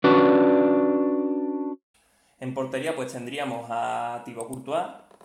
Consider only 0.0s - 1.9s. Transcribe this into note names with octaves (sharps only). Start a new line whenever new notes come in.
C#4 D4 F#4 B4 D5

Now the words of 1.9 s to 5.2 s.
En portería pues tendríamos a Thibaut Courtois,